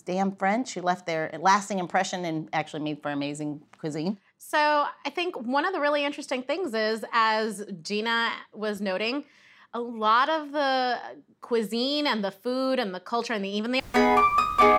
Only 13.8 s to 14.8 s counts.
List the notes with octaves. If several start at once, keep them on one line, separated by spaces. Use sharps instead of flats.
B3 D#4 G#4 B5
D6
D#6
B3 D#4 G#4 D6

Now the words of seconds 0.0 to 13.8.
damn French who left their lasting impression and actually made for amazing cuisine? So I think one of the really interesting things is, as Gina was noting, a lot of the cuisine and the food and the culture and the, even the